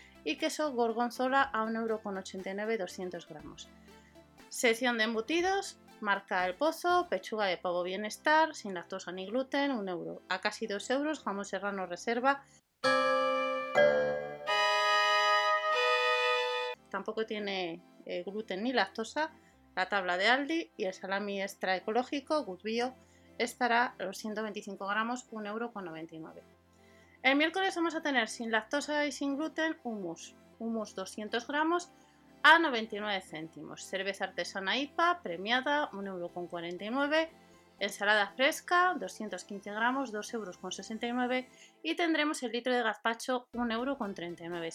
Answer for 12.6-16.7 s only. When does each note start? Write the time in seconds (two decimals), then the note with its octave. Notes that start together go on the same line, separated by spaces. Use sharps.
12.84 C4 D5 G#5
13.75 D2 D5 F#5
14.48 G#4 D#5 B5
15.72 B4 A5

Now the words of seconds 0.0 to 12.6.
y queso gorgonzola a 1,89 euro 200 gramos. Sección de embutidos, marca El Pozo, pechuga de pavo bienestar, sin lactosa ni gluten, 1 euro a casi 2 euros, jamón serrano reserva,